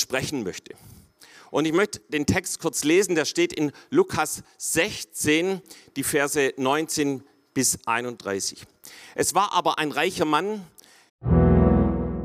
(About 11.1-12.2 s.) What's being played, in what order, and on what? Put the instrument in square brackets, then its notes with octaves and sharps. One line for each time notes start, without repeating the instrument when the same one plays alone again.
[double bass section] B1 E2 E3 F#3 G#3 A#3